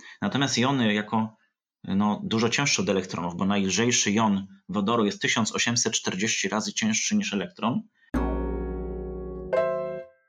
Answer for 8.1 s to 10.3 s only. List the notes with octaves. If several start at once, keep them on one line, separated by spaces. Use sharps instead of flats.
A#1 D#2 F#3 C#4
C5 E5